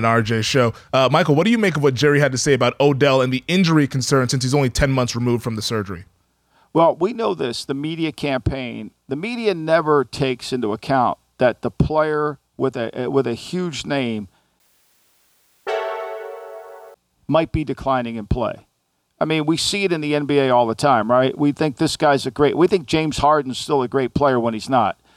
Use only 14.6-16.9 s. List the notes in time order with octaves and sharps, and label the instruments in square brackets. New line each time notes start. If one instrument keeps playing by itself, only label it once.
[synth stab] G4 A4 A#4 C#5 E5 F#5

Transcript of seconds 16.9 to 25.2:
might be declining in play. I mean, we see it in the NBA all the time, right? We think this guy's a great. We think James Harden's still a great player when he's not.